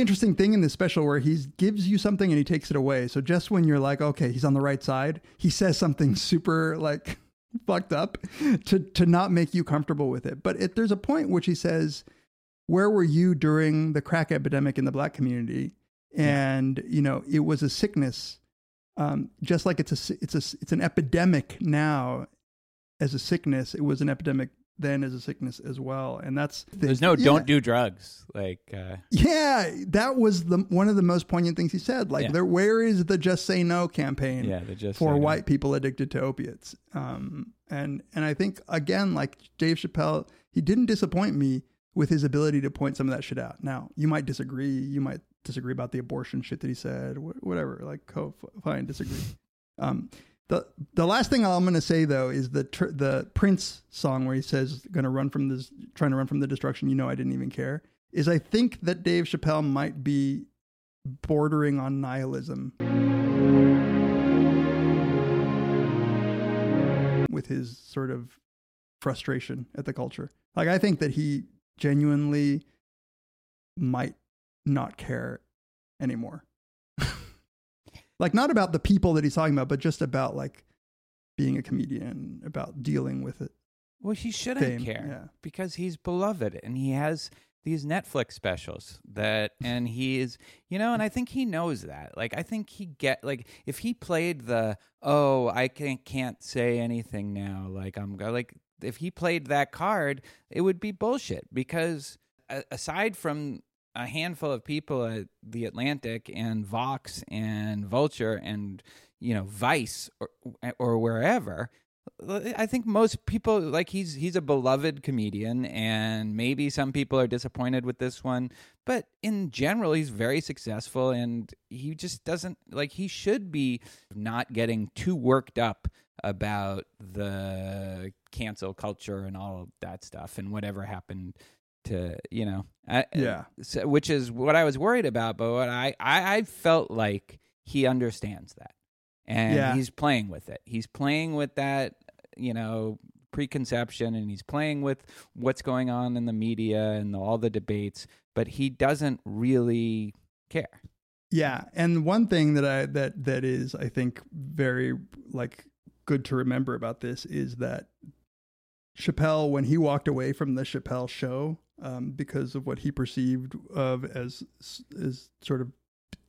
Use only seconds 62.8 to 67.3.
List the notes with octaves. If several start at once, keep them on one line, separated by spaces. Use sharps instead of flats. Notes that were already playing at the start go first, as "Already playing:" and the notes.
Already playing: A#2 F3 C#4
F2 C#3 F3 G#3 C#4
D#2 D#3 C#4 F4
F2 C#3 G#3 F4
A#2 G#3 D#4
F2 C#3 F3 C#4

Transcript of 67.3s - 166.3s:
with his sort of frustration at the culture. Like I think that he genuinely might not care anymore. like not about the people that he's talking about but just about like being a comedian, about dealing with it. Well, he shouldn't Fame, care yeah. because he's beloved and he has these Netflix specials that, and he is, you know, and I think he knows that. Like, I think he get like if he played the oh I can't can't say anything now. Like I'm like if he played that card, it would be bullshit because aside from a handful of people at the Atlantic and Vox and Vulture and you know Vice or or wherever. I think most people like he's he's a beloved comedian, and maybe some people are disappointed with this one. But in general, he's very successful, and he just doesn't like he should be not getting too worked up about the cancel culture and all that stuff and whatever happened to you know I, Yeah. so, which is what I was worried about. But what I, I I felt like he understands that, and Yeah. he's playing with it. He's playing with that, you know, preconception, and he's playing with what's going on in the media and all the debates. But he doesn't really care. Yeah, and one thing that I that that is I think very like good to remember about this is that Chappelle when he walked away from the Chappelle show um, because of what he perceived of as as sort of